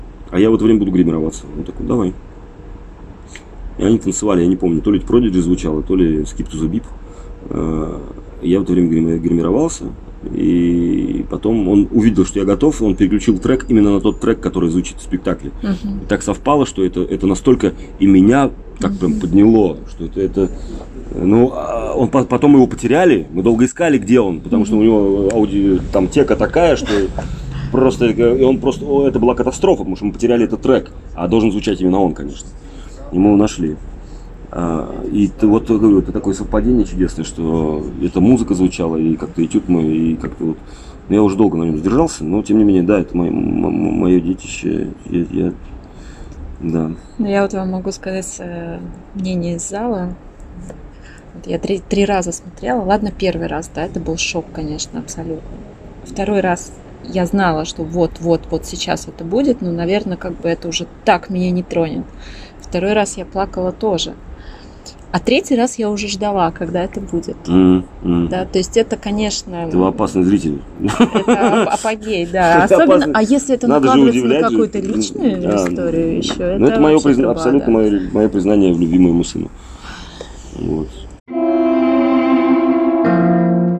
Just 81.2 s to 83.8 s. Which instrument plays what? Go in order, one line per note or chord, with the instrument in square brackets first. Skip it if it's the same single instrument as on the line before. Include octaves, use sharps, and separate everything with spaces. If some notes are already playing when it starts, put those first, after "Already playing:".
[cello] C4 [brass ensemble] C#4 E4 F4
[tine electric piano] F3 A#3